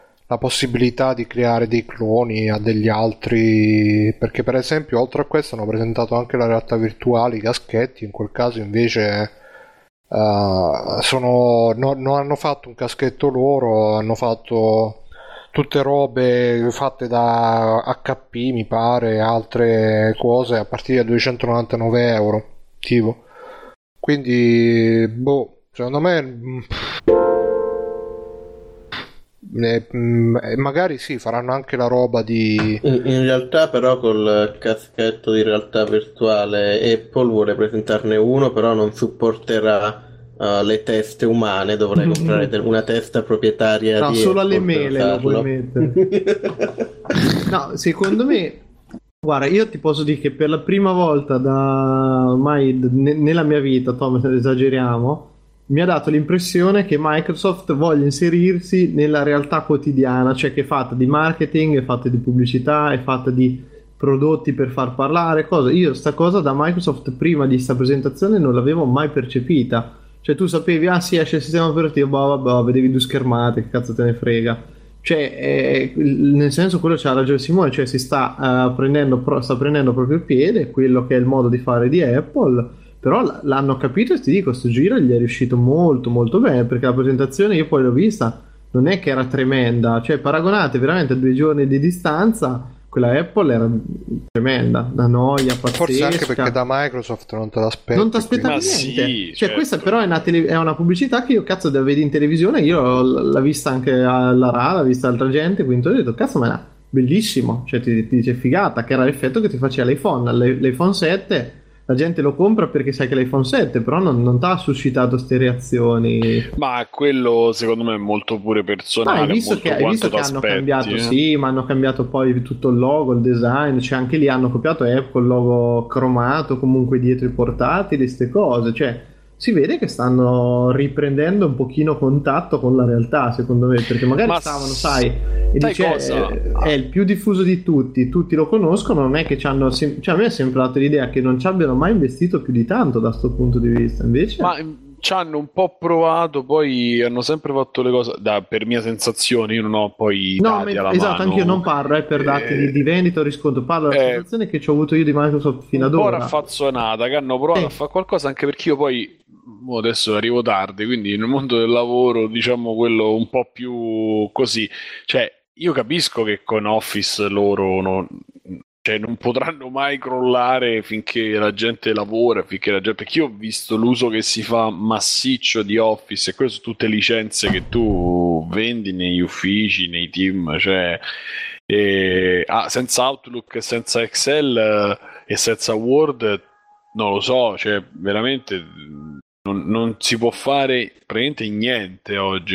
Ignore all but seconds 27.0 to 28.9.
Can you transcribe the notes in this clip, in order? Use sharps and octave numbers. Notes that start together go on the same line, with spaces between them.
F4 A4 A#4 C5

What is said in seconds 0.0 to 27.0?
la possibilità di creare dei cloni a degli altri perché per esempio oltre a questo hanno presentato anche la realtà virtuale i caschetti in quel caso invece uh, sono, no, non hanno fatto un caschetto loro hanno fatto tutte robe fatte da HP mi pare altre cose a partire da 299 euro tipo. Quindi boh secondo me